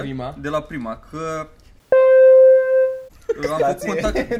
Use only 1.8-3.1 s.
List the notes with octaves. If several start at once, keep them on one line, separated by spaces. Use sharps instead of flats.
C5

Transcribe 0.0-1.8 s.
prima? De la prima, că